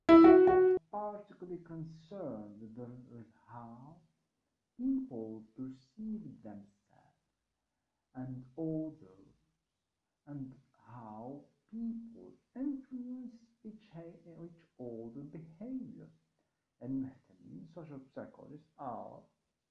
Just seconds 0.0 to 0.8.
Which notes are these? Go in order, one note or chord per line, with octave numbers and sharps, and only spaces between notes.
E4
F#4
F#4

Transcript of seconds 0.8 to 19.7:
particularly concerned with, the, with how people perceive themselves and others and how people influence each, each other behavior and مهتمين social psychologists are